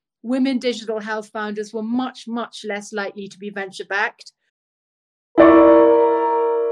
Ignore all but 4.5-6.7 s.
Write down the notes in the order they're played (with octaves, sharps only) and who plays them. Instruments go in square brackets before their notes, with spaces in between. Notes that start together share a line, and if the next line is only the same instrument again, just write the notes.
[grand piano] E4 D5 C#6 [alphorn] A#4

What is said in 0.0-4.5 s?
women digital health founders were much, much less likely to be venture backed.